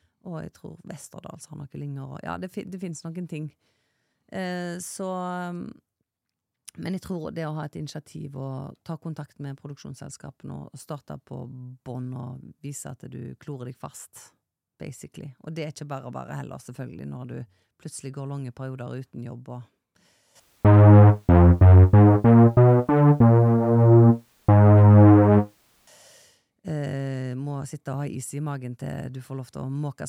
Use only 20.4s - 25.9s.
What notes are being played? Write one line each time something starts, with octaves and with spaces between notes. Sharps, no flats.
G#2
F2
F#2
G#2
A#2
B2
D3
A#2
G#2